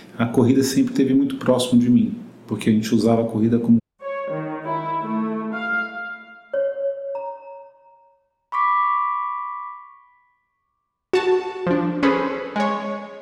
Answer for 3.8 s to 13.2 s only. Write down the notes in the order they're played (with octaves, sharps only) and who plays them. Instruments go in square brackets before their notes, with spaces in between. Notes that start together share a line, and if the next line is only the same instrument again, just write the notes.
[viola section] C#5
D#3
E4
A3
F5
[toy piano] C#5
A#5
[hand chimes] B5 C#6 D6 B6
[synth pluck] F#4 A5
F3 D4
C#4 G#4 A4 B4 C5
G#3 C#5